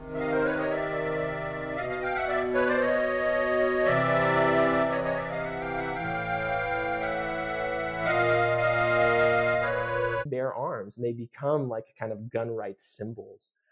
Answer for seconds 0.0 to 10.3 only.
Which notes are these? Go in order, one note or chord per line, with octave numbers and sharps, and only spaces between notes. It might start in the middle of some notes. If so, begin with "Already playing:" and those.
Already playing: C3 D#3
E5
D#5 F5
A#4 C5
B4 C#5
C#5 D#5
D5 E5
B2 D#5 F5
D#5 F5
F5 G5
E5 F#5
D5 E5
B4 C#5
C5 D5
C#5 D#5
C3 E3 D5 E5
C#5 D#5
C#5 D#5
D5 E5
D#5 F5
E5 F#5
F5 G5
E5 F#5
A2 E3 F5 G5
E5 F#5
A#2 D#5 F5
D#5 F5
B4 C#5